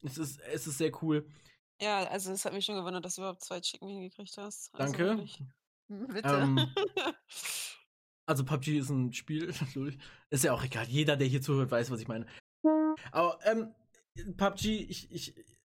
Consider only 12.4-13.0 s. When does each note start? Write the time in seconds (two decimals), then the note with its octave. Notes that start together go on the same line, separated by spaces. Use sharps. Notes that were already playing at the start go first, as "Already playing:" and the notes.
12.64 D#4